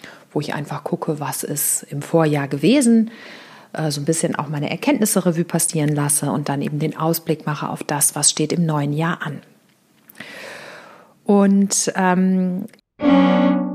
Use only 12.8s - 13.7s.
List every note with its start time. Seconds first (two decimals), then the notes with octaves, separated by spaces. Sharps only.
13.00 F#3 B3 C#4 D4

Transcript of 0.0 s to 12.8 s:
wo ich einfach gucke, was ist im Vorjahr gewesen, äh, so ein bisschen auch meine Erkenntnisse Revue passieren lasse und dann eben den Ausblick mache auf das, was steht im neuen Jahr an. Und ähm,